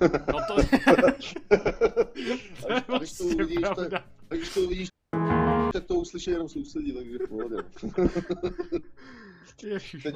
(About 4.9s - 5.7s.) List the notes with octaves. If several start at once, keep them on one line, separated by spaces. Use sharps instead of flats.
E3 G#3
D#2
A#3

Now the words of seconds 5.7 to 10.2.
tak to uslyší jenom sousedí, takže pohodě. Teď